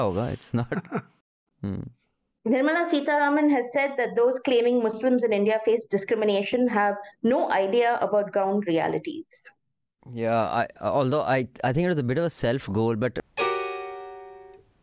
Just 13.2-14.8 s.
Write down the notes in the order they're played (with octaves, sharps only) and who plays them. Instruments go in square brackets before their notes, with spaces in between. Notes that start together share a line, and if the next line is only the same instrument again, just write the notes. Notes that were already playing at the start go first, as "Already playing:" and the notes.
[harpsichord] F#4 G4 A#4 C#5 G#5